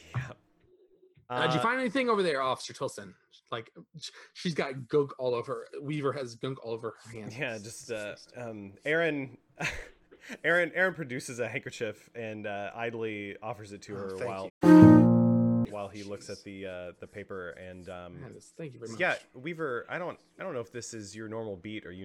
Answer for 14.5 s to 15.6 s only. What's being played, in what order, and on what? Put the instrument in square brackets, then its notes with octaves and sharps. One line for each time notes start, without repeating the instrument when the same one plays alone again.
[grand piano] F3 [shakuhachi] D#4
[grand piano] A#2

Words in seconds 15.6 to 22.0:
you. while he looks at the uh, the paper and um, That is- thank you very much. yeah Weaver I don't I don't know if this is your normal beat or you